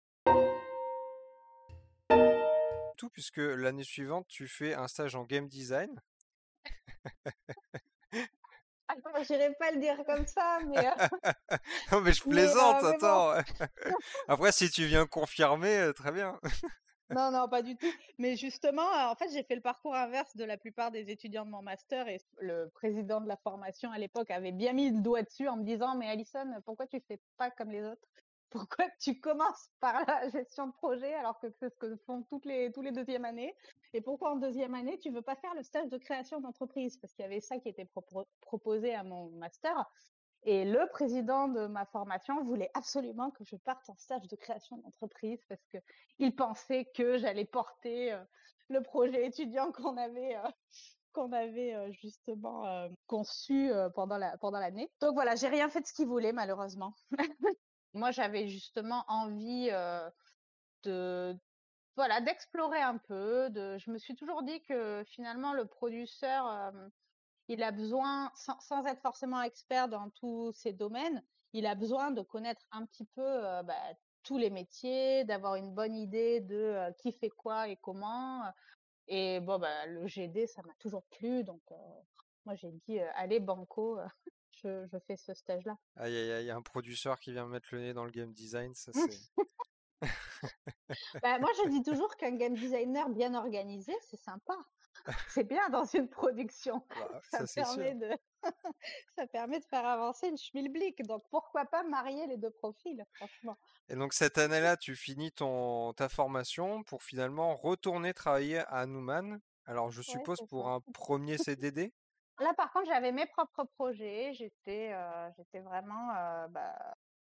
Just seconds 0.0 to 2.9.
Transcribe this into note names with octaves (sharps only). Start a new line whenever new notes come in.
C5 A#5
A#4 D#5 A5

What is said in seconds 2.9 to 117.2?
tout, puisque l'année suivante, tu fais un stage en game design? Ah, j'irais pas le dire comme ça, mais euh, non, mais je Mais, plaisante, euh, mais bon. attends. Après, si tu viens confirmer, euh, très bien. Non, non, pas du tout. Mais justement, euh, en fait, j'ai fait le parcours inverse de la plupart des étudiants de mon master et le président de la formation à l'époque avait bien mis le doigt dessus en me disant, mais Alison, pourquoi tu fais pas comme les autres? Pourquoi tu commences par la gestion de projet alors que c'est ce que font toutes les, tous les deuxièmes années? Et pourquoi en deuxième année, tu veux pas faire le stage de création d'entreprise? Parce qu'il y avait ça qui était proposé à mon master. Et le président de ma formation voulait absolument que je parte en stage de création d'entreprise parce que il pensait que j'allais porter euh, le projet étudiant qu'on avait euh, qu'on avait euh, justement conçu pendant la pendant l'année. Donc voilà, j'ai rien fait de ce qu'il voulait malheureusement. Moi, j'avais justement envie de voilà d'explorer un peu. Je me suis toujours dit que finalement le producteur il a besoin, sans, être forcément expert dans tous ces domaines, il a besoin de connaître un petit peu euh, bah, tous les métiers, d'avoir une bonne idée de euh, qui fait quoi et comment. Et bon, bah, le GD, ça m'a toujours plu, donc euh, moi j'ai dit, allez, banco, je, je, fais ce stage-là. Aïe, il y a un producteur qui vient mettre le nez dans le game design, ça c'est... bah, moi, je dis toujours qu'un game designer bien organisé, c'est sympa. C'est bien dans une production. Bah, ça, permet de... ça permet de faire avancer une schmilblick. Donc, pourquoi pas marier les deux profils, franchement. Et donc, cette année-là, tu finis ton, ta formation pour finalement retourner travailler à Newman. Alors, je suppose pour un premier CDD Là, par contre, j'avais mes propres projets. J'étais, euh, j'étais vraiment euh, bah,